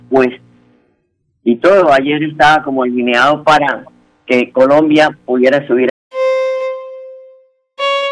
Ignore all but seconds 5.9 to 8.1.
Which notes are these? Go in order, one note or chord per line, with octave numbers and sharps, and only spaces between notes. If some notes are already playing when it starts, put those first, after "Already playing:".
C5
C#5